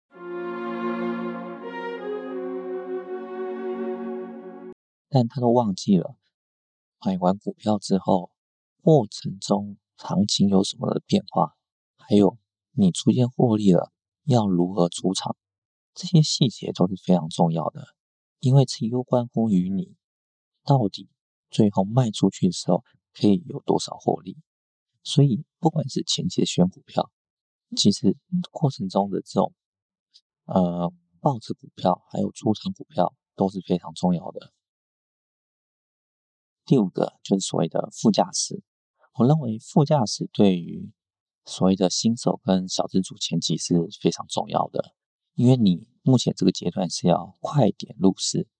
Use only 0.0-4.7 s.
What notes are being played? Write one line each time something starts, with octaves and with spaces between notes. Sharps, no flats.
F3 A#3 C#4 F4
F#3 C4 A#4
G#4
F#4
F#3 A#3 C#4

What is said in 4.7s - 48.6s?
但他都忘记了买完股票之后，过程中行情有什么的变化，还有你出现获利了，要如何出场，这些细节都是非常重要的。因为这又关乎于你到底最后卖出去的时候可以有多少获利，所以不管是前期的选股票，其实过程中的这种呃抱着股票还有出场股票都是非常重要的。第五个就是所谓的副驾驶，我认为副驾驶对于所谓的新手跟小资主前期是非常重要的，因为你。目前这个阶段是要快点入市。